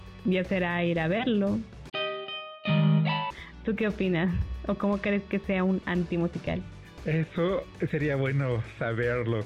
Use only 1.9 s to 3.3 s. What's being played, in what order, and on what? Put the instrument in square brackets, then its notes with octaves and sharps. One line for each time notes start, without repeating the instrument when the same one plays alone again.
[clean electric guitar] G4 D#5
D#5
D#3 G3 G#3 D5 D#5
C#5 E5 F#5 A5 B5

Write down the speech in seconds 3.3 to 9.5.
¿Tú qué opinas? ¿O cómo crees que sea un antimusical? Eso sería bueno saberlo.